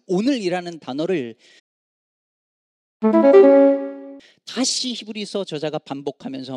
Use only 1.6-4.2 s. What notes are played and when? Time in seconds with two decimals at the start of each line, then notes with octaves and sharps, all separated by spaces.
3.03 A3
3.13 E4
3.23 C#4
3.33 G4
3.43 C#4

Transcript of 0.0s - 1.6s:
오늘이라는 단어를